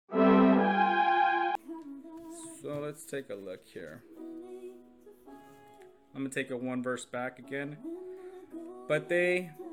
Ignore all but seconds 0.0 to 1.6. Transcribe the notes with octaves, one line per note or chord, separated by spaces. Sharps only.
G3 B3 C4 A4 E5
F4 G5 G#5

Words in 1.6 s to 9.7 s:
So let's take a look here. I'm going to take a one verse back again. But they